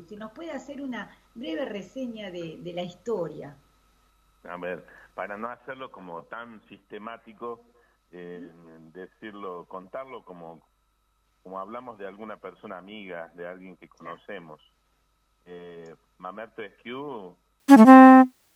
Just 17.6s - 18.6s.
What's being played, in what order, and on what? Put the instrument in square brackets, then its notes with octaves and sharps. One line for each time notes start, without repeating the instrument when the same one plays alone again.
[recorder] C#4
A3
C4